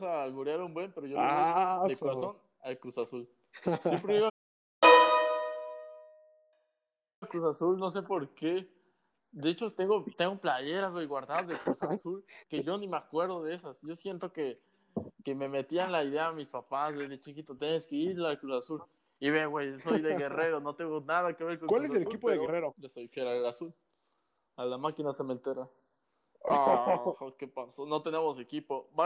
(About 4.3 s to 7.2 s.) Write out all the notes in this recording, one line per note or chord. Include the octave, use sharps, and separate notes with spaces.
B4 D#5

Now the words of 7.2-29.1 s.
a Cruz Azul, no sé por qué. De hecho, tengo, tengo playeras, güey, guardadas de Cruz Azul, que yo ni me acuerdo de esas. Yo siento que, que me metían la idea a mis papás, güey, de chiquito, tienes que ir al Cruz Azul. Y ve, güey, soy de Guerrero, no tengo nada que ver con ¿Cuál es el equipo de Guerrero? Yo soy al azul. A la máquina cementera. Ah, ¿qué pasó? No tenemos equipo.